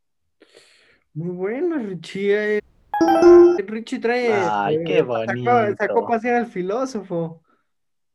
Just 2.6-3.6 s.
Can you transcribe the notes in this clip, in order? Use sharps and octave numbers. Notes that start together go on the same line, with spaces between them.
G#5
E4
G5
E5
F4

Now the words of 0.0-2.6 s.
Muy bueno, Richie.